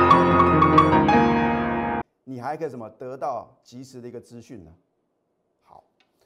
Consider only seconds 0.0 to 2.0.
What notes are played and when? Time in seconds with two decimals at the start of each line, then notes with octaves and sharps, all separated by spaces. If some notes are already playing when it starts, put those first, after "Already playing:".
Already playing: F1 F2 D#6
0.11 F2 C#6
0.31 F2 D#6
0.39 C#6
0.46 D#6
0.52 D#3
0.62 C#6
0.73 D#3
0.78 C#6
0.92 C#2 A#5
1.08 G#5
1.13 A#3